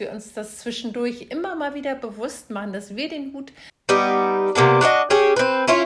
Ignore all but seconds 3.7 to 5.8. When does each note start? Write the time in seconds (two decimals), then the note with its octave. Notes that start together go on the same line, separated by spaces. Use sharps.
3.89 G3 B3 D#4
4.55 C3 A#3 B3 D4
4.81 D4 F#4 A4 D#5
5.10 C#4 G4 G#4
5.36 C4 B4
5.68 C#4 E4 F4 C#5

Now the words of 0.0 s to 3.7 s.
wir uns das zwischendurch immer mal wieder bewusst machen, dass wir den Hut